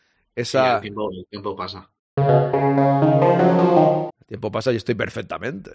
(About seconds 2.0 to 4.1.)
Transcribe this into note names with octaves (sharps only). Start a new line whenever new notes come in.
C#3
B2
C#3
C#3
D#3
F3
F#3
F3
D#3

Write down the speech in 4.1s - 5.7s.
El tiempo pasa y estoy perfectamente.